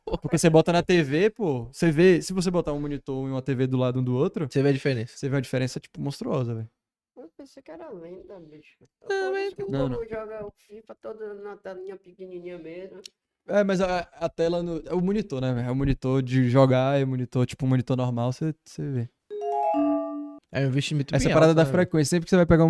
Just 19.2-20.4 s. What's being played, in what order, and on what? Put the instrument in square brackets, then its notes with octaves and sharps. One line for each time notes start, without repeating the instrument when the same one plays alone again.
[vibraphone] G#4
F5
G#5
E5
D4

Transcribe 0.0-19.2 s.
porque você bota na TV, pô, você vê. Se você botar um monitor e uma TV do lado um do outro, Você vê a diferença. você vê uma diferença, tipo, monstruosa, velho. Eu pensei que era lenda, bicho. Não, Por mas- isso que o Não, povo joga o FIFA todo na telinha pequenininha mesmo. É, mas a, a tela no. É o monitor, né, velho? É o monitor de jogar, é o monitor, tipo, um monitor normal, você, vê.